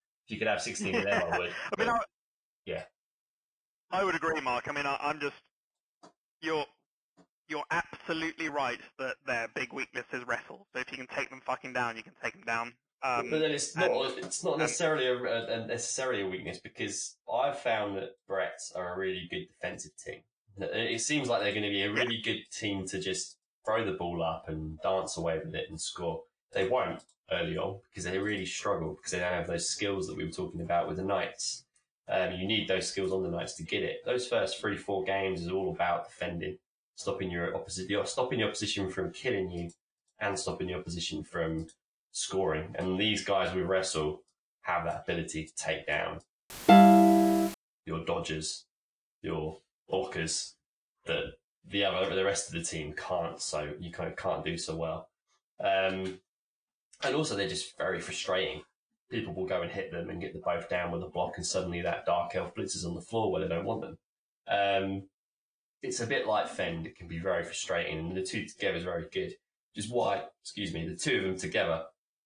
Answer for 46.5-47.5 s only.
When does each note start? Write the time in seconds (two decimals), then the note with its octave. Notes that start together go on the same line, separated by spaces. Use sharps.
46.68 G3 E4 F5 A5